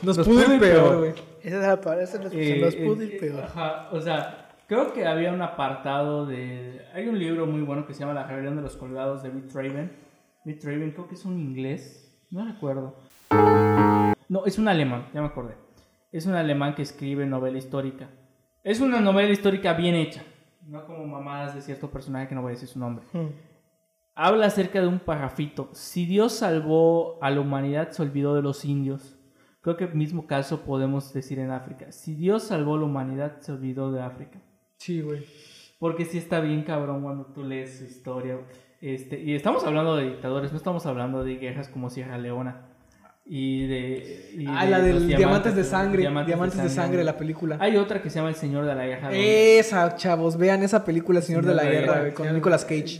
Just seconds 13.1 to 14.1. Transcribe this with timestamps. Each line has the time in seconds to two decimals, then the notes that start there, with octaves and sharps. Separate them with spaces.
13.31 G#2 A4
13.38 G#4
13.46 A4
13.54 G#2
13.77 G#2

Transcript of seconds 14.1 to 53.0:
No, es un alemán, ya me acordé. Es un alemán que escribe novela histórica. Es una novela histórica bien hecha. No como mamadas de cierto personaje que no voy a decir su nombre. Mm. Habla acerca de un parrafito. Si Dios salvó a la humanidad, se olvidó de los indios. Creo que el mismo caso podemos decir en África. Si Dios salvó a la humanidad, se olvidó de África. Sí, güey. Porque sí está bien cabrón cuando tú lees su historia. Este, y estamos hablando de dictadores, no estamos hablando de guerras como Sierra Leona. Y de... y Ah, de la del los Diamantes de Sangre. Diamantes Diamantes, de, sangre, la película. Hay otra que se llama El Señor de la Guerra. Esa, chavos, vean esa película, Señor, de la, Guerra, con Nicolas Cage.